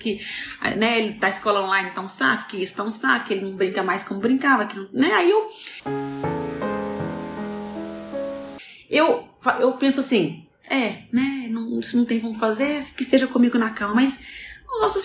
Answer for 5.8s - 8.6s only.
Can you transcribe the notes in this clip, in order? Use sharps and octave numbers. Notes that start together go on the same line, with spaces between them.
C#3 G#4
E2 A4
G#3 C5
E2
G#3
E4
C#4 C#5